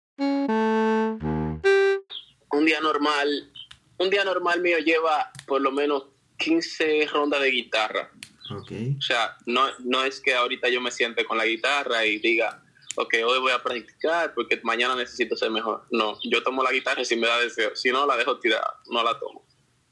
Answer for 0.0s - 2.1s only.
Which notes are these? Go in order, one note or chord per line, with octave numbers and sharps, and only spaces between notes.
C#4
A3
D#2
G4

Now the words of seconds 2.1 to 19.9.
un día normal un día normal mío lleva por lo menos 15 rondas de guitarra. Okay. O sea, no, no es que ahorita yo me siente con la guitarra y diga, ok, hoy voy a practicar porque mañana necesito ser mejor. No, yo tomo la guitarra si me da deseo. Si no, la dejo tirada, no la tomo.